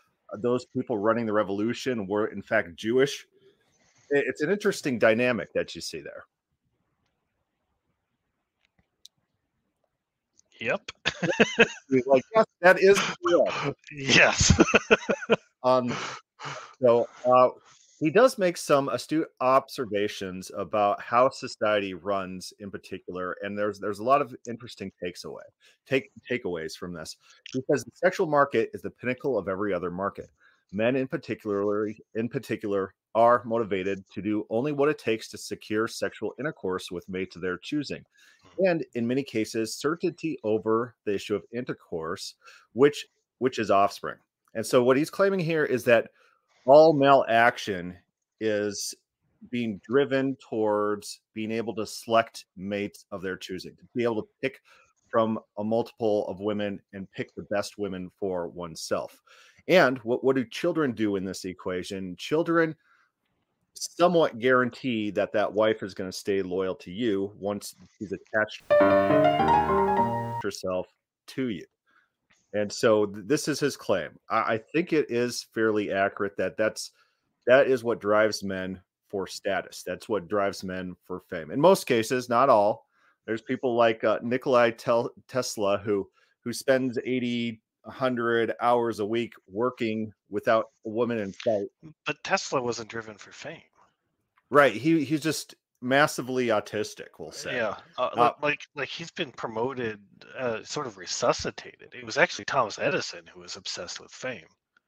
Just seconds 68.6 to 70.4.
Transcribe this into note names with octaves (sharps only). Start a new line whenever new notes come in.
D5
G2
D5
D3 D#5
F5
D#2 G5
A#5
G#5
G3 C6
A#5
G#5
A#2 A#5